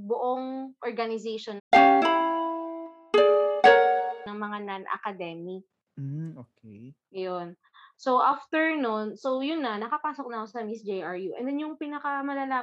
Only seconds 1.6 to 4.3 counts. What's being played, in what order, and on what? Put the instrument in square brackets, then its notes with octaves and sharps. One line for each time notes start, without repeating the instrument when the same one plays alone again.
[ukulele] C#4 D4 G4 F5
E4 B5
G#4 D5
A#4 C#5 F#5